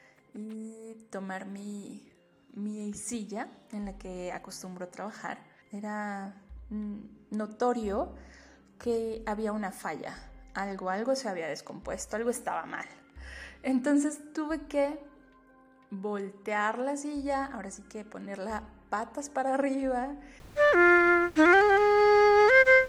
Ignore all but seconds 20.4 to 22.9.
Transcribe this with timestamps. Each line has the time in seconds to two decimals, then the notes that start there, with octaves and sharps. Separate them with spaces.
20.57 D5
20.73 F4
21.36 D#4
21.46 F4
21.53 G4
21.61 G#4
21.70 G4
21.77 G#4
22.49 C5
22.66 C5